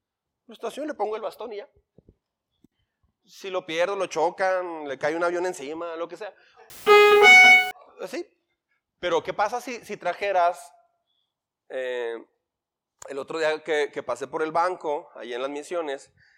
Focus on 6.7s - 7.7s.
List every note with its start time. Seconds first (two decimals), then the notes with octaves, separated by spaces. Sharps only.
6.88 G#4
7.23 F#5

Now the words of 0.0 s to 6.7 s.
Lo estaciono, le pongo el bastón y ya. Si lo pierdo, lo chocan, le cae un avión encima, lo que sea.